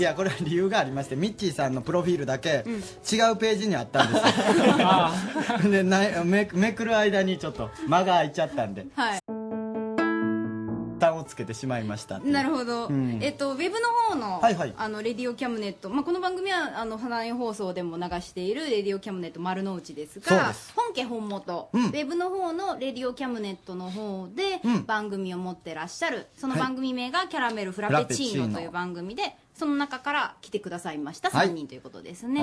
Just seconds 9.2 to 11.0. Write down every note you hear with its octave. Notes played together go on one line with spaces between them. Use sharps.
A3
A3
A3
A3 E4
A2
A2
A#1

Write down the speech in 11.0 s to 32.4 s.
3をつけてしまいましたなるほど、うん。えっと、ウェブの方の、はいはい。あの、レディオキャムネット、まあ、この番組は、あの、花園放送でも流しているレディオキャムネット丸の内ですが、す。本家本元、うん。ウェブの方のレディオキャムネットの方で、うん。番組を持ってらっしゃる、そのはい。番組名がキャラメルフラペチーノという番組で、その中から来てくださいましたはい3人ということですね。